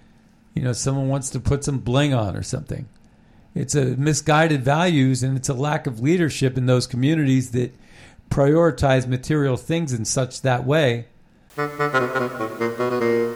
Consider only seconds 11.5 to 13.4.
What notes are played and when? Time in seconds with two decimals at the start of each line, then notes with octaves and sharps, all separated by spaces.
11.58 D3
11.79 D3
11.93 C3
12.00 B2
12.14 C3
12.19 B2
12.39 A2
12.60 A#2
12.79 B2
12.90 B2
13.00 A#2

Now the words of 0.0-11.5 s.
You know, someone wants to put some bling on or something. It's a misguided values and it's a lack of leadership in those communities that prioritize material things in such that way,